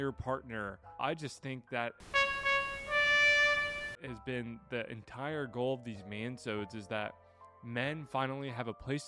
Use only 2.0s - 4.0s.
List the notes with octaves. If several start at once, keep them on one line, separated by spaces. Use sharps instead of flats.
C#5
C#5
D5